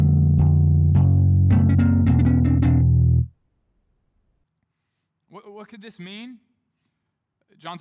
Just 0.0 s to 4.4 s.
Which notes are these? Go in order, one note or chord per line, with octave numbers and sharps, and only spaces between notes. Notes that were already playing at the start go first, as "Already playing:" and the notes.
Already playing: F2 D3 G3 A3
F2 D3
F#2 C#3
F#2 C#3 A3 B3
C#4
A#3 C4
E2 B2 A#3 C4
D4
B3 C#4
C4 D4
E2 B2 C4 D4